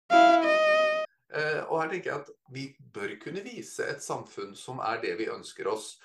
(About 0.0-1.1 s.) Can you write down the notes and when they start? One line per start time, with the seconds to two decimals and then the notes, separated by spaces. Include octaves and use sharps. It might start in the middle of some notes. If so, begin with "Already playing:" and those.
0.11 E4 F5
0.45 D#5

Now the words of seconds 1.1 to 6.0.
Uh, og her tenker jeg at vi bør kunne vise et samfunn som er det vi ønsker oss.